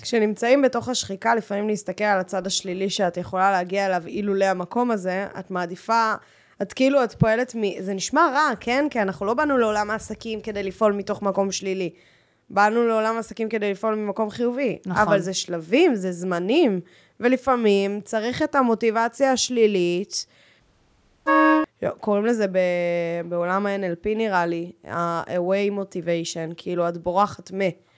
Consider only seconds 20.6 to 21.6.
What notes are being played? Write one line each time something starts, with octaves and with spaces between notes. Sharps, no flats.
D#4 C#5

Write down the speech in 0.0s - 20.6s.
כשנמצאים בתוך השחיקה, לפעמים להסתכל על הצד השלילי שאת יכולה להגיע אליו אילולא המקום הזה, את מעדיפה, את כאילו, את פועלת מ... זה נשמע רע, כן? כי אנחנו לא באנו לעולם העסקים כדי לפעול מתוך מקום שלילי. באנו לעולם העסקים כדי לפעול ממקום חיובי. נכון. אבל זה שלבים, זה זמנים, ולפעמים צריך את המוטיבציה השלילית,